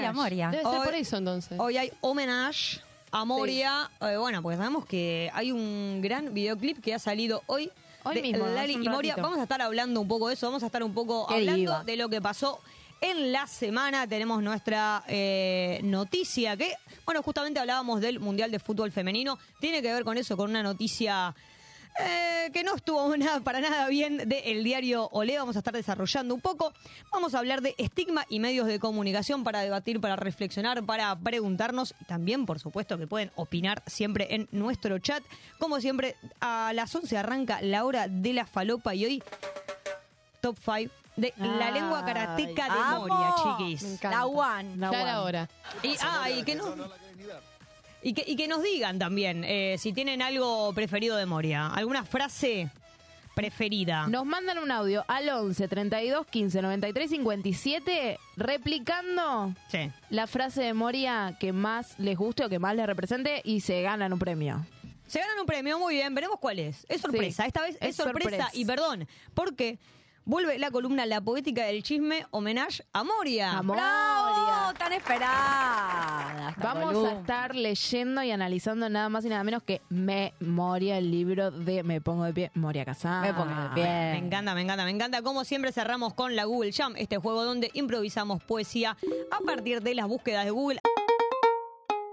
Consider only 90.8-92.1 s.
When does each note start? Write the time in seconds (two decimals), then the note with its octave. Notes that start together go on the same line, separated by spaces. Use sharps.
90.85 A#4
90.97 G#4
91.08 A#4
91.19 A#4
91.31 C5
91.43 A#4
91.90 G#4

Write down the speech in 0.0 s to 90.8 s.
homenaje. Moria. Debe ser Hoy- por eso entonces. Hoy hay homenaje a Moria. Eh, bueno, porque sabemos que hay un gran videoclip que ha salido hoy. Hoy de mismo, Lali y Moria. ratito. Vamos a estar hablando un poco de eso. Vamos a estar un poco Qué hablando diva. de lo que pasó en la semana. Tenemos nuestra eh, noticia que, bueno, justamente hablábamos del Mundial de Fútbol Femenino. Tiene que ver con eso, con una noticia eh, que no estuvo nada, para nada bien del diario Olé. Vamos a estar desarrollando un poco. Vamos a hablar de estigma y medios de comunicación para debatir, para reflexionar, para preguntarnos. Y también, por supuesto, que pueden opinar siempre en nuestro chat. Como siempre, a las 11 arranca la hora de la falopa y hoy top 5 de la Ay, lengua karateca de ¡Amo! Moria, chiquis. Me. La one. La ya era one. hora. Y, ah, y que, no- y, que, y que nos digan también eh, si tienen algo preferido de Moria. ¿Alguna frase preferida? Nos mandan un audio al 11 32 15 93 57 replicando Sí. la frase de Moria que más les guste o que más les represente y se ganan un premio. Se ganan un premio, muy bien, veremos cuál es. Es sorpresa, Sí, esta vez es, es sorpresa. sorpresa. Y perdón, porque vuelve la columna La Poética del Chisme, homenaje a Moria. A Moria. Tan esperada. Vamos columna. a estar leyendo y analizando nada más y nada menos que Me Moria, el libro de Me Pongo de Pie, Moria Casada. Me Pongo de Pie. Me encanta, me encanta, me encanta. Como siempre cerramos con la Google Jam, este juego donde improvisamos poesía a partir de las búsquedas de Google.